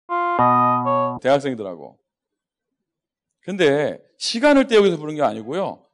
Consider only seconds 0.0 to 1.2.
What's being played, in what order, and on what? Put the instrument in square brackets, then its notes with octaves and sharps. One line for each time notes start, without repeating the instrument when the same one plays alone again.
[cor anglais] F4
[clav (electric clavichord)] B2 [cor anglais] D#5
[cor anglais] C#5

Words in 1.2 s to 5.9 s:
대학생들하고. 근데 시간을 때우기 위해서 부른 게 아니고요.